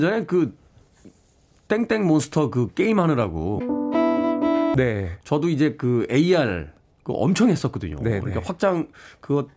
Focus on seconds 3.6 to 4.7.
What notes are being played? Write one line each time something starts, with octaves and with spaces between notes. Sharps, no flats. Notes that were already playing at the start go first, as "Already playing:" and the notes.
Already playing: B3
D4
B3 E4
D4
D4 E4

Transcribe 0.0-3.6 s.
전에 그 땡땡 몬스터 그 게임 하느라고